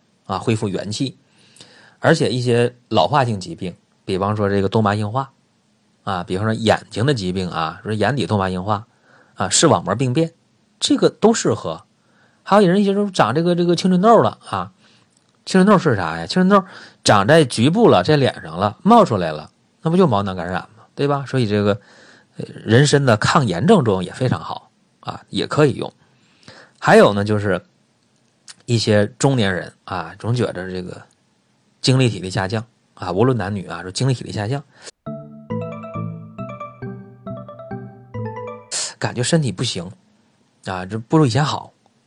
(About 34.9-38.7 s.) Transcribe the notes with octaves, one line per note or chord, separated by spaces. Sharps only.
D3 A3 E5
A2 E3 A3 B4 B5
E5 E6
D5 D6
E5 E6
A2 E3 A3 D5 D6
B2 G3 E5 E6
D5 D6
D5 D6
B2 G3 G4 G5
B2 G3 E5
D5
D5
E5
B2 G3 G4 G5
A2 A3 B4 B5
A4 A5
B4 B5
D5 D6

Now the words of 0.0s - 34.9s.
啊，恢复元气。而且一些老化性疾病，比方说这个动脉硬化啊，比方说眼睛的疾病啊，说眼底动脉硬化。啊，视网膜病变，这个都适合。还有人一些说长这个这个青春痘了啊，青春痘是啥呀？青春痘长在局部了，在脸上了，冒出来了，那不就毛囊感染吗？对吧？所以这个人参的抗炎症作用也非常好啊，也可以用。还有呢，就是一些中年人啊，总觉得这个精力体力下降啊，无论男女啊，说精力体力下降，